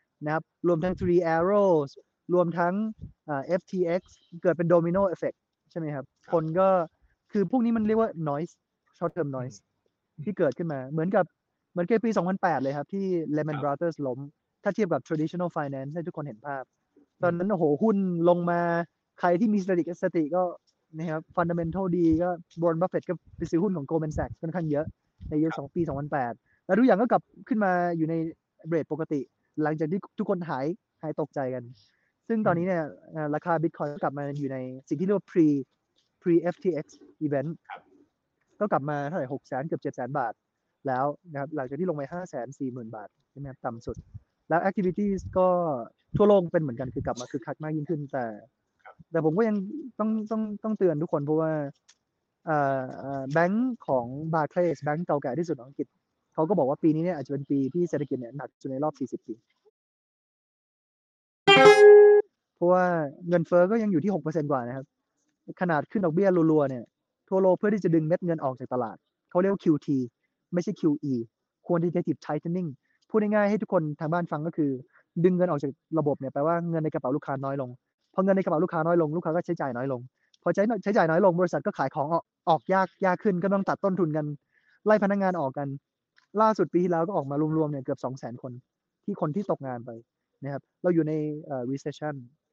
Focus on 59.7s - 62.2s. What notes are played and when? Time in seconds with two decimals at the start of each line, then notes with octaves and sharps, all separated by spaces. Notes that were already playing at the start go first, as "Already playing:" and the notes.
61.48 G4
61.56 C4
61.65 G#4